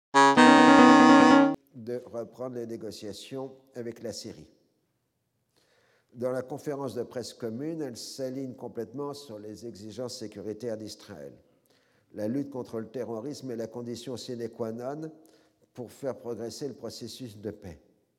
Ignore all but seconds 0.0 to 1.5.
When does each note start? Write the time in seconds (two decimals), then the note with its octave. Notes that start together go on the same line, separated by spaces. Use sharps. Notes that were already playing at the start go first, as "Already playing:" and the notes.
0.15 C#3
0.37 D#3 B3
0.47 C#4
0.58 B3
0.68 C#4
0.79 B3
0.89 C#4
1.00 B3
1.09 C#4
1.20 B3
1.31 C#4